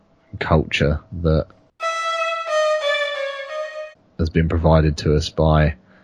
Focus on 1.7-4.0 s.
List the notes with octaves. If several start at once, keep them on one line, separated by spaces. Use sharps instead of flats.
E5
D#5
D5
C#5
D#5